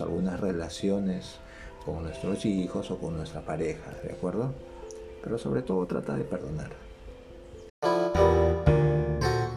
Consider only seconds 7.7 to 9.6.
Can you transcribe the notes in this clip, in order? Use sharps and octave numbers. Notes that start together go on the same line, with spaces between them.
D3 F3 E4
E2 A#2 G3 B3
D2 A#2 D3 D#3
A#2 F#4 A4 C5